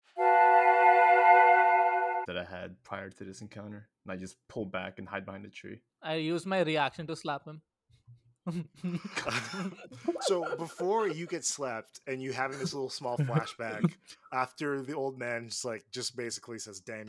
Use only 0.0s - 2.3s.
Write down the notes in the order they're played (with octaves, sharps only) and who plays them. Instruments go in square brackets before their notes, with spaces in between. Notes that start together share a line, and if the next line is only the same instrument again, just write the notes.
[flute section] F#4 B4 F5 A5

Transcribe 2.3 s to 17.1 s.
that I had prior to this encounter, and I just pull back and hide behind the tree. I use my reaction to slap him. so before you get slapped and you having this little small flashback after the old man just like just basically says damn